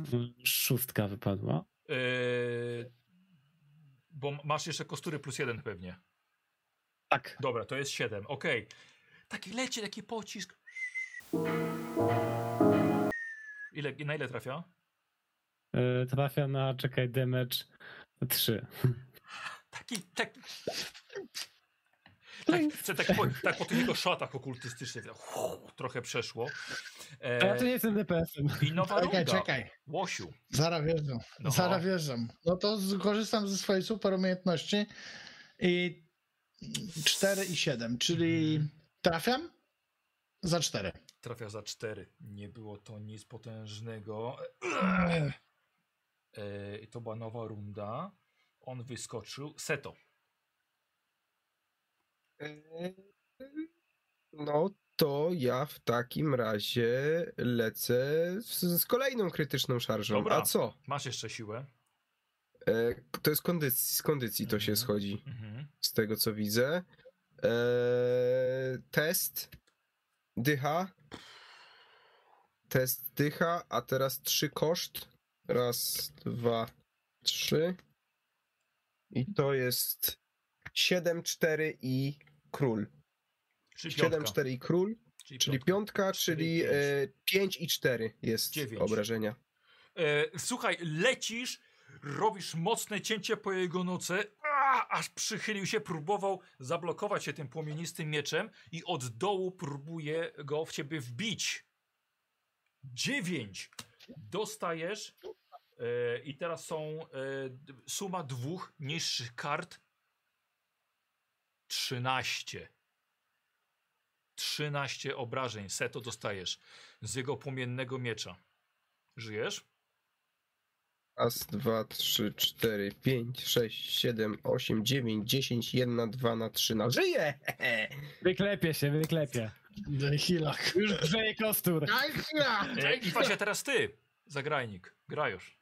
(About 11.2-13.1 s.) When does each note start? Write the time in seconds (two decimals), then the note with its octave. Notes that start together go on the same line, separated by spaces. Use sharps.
11.33 E3 A#3 E4
11.97 A#2 A#3 E4
12.60 G#2 E3 G#3 C#4 G#4